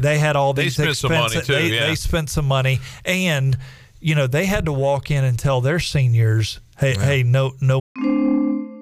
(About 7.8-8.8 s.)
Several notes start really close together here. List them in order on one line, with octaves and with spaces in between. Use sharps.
C4 A3 D4 C5